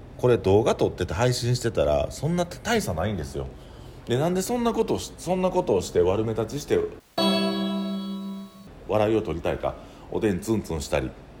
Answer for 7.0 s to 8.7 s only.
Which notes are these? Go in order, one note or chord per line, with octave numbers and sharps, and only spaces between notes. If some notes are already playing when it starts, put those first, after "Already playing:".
G3 E4 C#5 E5 C#6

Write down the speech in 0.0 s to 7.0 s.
これ動画撮ってて配信してたらそんな大差ないんですよ。でなんでそんなことをそんなことをして悪目立ちして